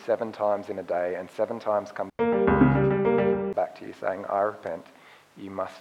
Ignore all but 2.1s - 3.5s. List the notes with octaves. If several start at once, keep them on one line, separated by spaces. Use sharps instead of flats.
A#3
G3
C#2
C#3
G3
G3
A#3
G3
G3